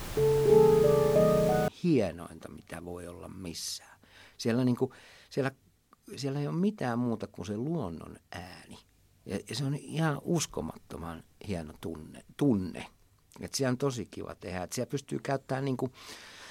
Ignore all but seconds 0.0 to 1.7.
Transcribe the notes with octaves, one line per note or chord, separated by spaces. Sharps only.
C#3 A4
G#4
E3 G3 A#3 A4
C#3 D5
E3 G3 A#3 D#5
D3 F#5